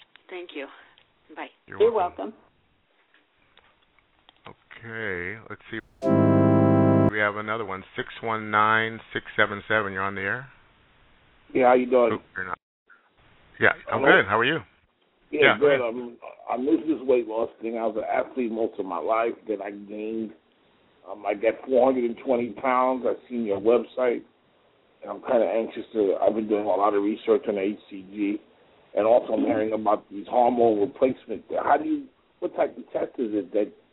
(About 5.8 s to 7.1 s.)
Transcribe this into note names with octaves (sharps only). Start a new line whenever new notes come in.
G#2 D#3 G3 C4 E4